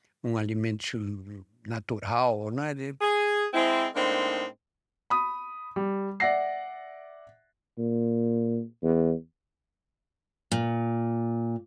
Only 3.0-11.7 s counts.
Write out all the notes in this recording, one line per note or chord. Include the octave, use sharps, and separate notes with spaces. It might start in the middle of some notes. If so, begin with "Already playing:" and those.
G#4
G#3 C4 E4
A2 G#3 A#3 C4 D4 D#4
B5 D#6
G3
D5 E5 F#5 A#6 C7
A#2
E2
A#2